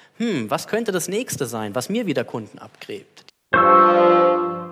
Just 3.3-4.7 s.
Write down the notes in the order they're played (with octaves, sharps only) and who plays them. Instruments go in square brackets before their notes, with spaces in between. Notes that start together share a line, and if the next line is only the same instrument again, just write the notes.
[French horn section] G2 F3 [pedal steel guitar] C5 C#6 E6